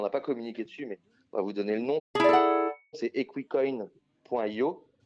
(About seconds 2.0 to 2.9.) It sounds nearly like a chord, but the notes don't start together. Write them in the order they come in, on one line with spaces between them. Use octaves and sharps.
G#4 E4 D5 A4 F#5